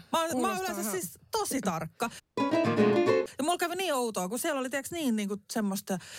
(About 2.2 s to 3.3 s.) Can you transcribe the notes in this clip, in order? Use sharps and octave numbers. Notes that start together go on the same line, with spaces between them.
C#4 B4
D#4 E4 E5
A#2 D#3 F3 A#3
F2 B2 D3 G#3 A3 D4
D4 F4
C#4 F#4 A4 B4 C5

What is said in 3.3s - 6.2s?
Ja mulla kävi niin outoa, kun siellä oli tiiäks, niin, niin kuin semmoista,